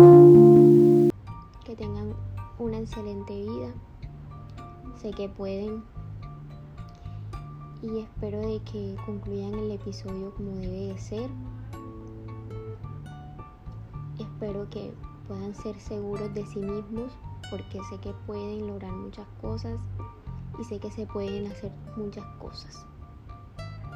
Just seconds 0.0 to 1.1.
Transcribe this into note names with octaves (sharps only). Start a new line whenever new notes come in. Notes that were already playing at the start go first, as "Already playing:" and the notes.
Already playing: D3 F4
D4
A3
D4
D3